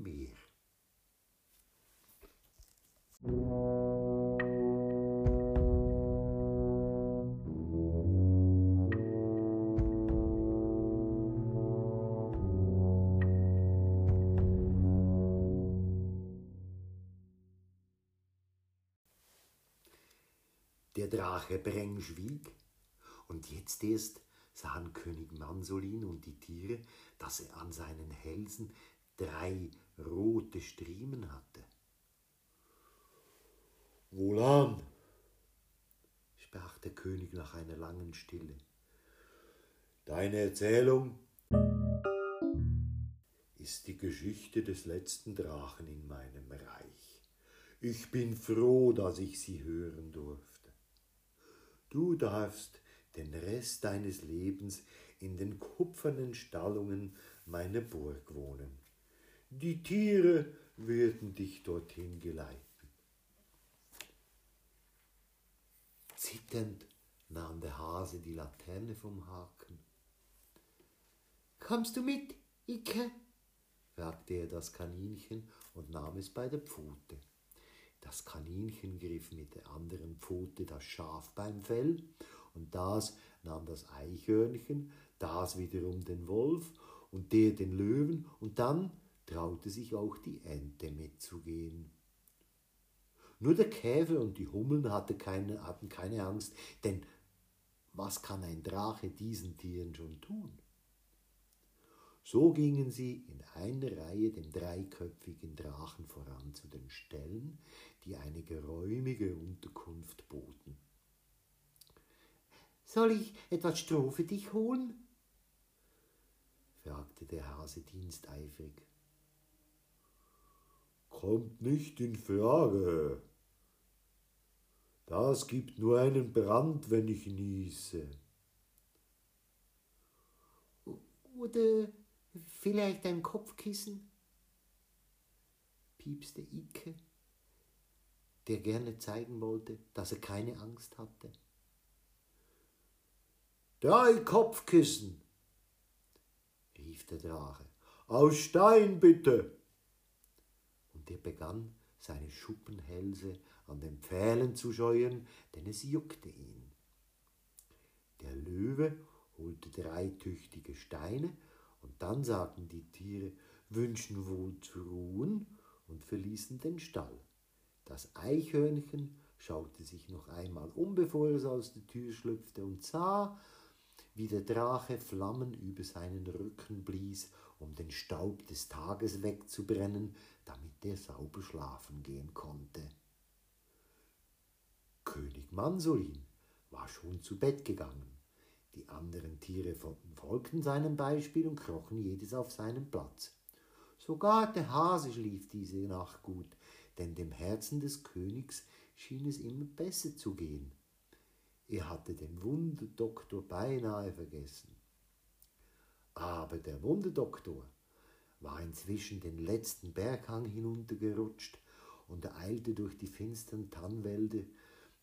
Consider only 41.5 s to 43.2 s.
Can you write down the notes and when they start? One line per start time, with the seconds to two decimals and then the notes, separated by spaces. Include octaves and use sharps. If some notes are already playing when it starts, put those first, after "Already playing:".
41.51 D#2 A#2 G#3 D5 D#5
42.04 G4 D5 D#6 F6
42.42 C#4 E4
42.54 D#2 A#2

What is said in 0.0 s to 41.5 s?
Meer. Der Drache Breng schwieg, und jetzt erst sahen König Mansolin und die Tiere, dass er an seinen Hälsen drei rote Striemen hatte. Wohlan, sprach der König nach einer langen Stille. Deine Erzählung